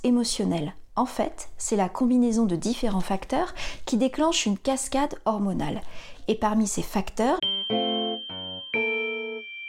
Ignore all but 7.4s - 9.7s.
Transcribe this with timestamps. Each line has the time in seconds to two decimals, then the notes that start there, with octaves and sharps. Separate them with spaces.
7.43 G3 G7
7.70 A3 C4 F4
8.29 F#2
8.74 A#3 A4 E5 D7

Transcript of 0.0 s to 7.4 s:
émotionnelle. En fait, c'est la combinaison de différents facteurs qui déclenche une cascade hormonale. Et parmi ces facteurs,